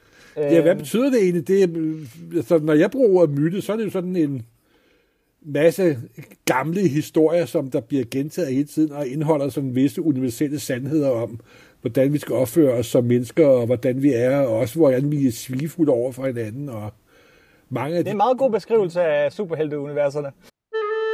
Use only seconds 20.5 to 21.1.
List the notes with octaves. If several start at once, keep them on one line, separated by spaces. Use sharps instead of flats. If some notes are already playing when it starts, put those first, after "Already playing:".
A4
G#4
A4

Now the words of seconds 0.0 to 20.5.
Ja, hvad øhm. betyder det egentlig? Det er, altså, når jeg bruger ordet myte, så er det jo sådan en masse gamle historier, som der bliver gentaget hele tiden, og indeholder sådan visse universelle sandheder om, hvordan vi skal opføre os som mennesker, og hvordan vi er, og også hvordan vi er svigefulde over for hinanden, og mange af de... Det er en meget god beskrivelse af superhelteuniverserne.